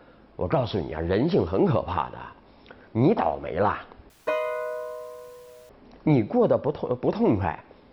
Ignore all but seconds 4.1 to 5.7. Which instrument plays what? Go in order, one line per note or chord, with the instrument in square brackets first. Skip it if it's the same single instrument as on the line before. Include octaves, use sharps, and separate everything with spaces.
[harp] B4 D#5 C6 F#6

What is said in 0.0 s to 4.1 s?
我告诉你啊，人性很可怕的，你倒霉了，